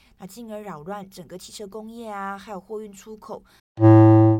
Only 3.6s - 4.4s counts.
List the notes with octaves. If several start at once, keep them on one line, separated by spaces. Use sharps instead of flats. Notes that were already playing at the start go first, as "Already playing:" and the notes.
A2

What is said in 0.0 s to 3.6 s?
那进而扰乱整个汽车工业啊，还有货运出口，